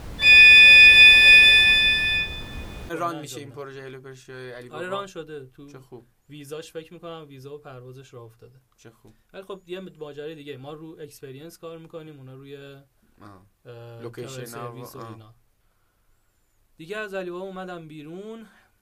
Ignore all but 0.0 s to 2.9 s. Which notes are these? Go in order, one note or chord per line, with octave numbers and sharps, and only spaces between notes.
A6 D#7